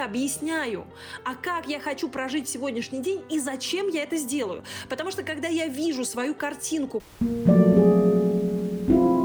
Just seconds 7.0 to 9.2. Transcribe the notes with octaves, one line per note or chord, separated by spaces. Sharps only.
A#3
F3 F#3 A3 A#3 D5
C4 G#4
C4 E4 F4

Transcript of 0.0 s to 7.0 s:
объясняю, а как я хочу прожить сегодняшний день и зачем я это сделаю. Потому что когда я вижу свою картинку,